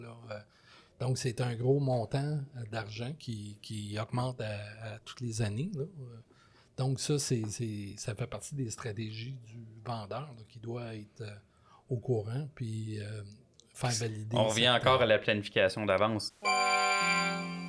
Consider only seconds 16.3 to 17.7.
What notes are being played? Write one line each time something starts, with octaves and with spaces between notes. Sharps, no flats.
G3 B4 F#5 C6 D7
F2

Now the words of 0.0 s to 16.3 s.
Là. Donc, c'est un gros montant d'argent qui, qui augmente à, à toutes les années. là. Donc, ça, c'est, ça fait partie des stratégies du vendeur qui doit être euh, au courant puis euh, faire valider. On revient encore à la planification d'avance.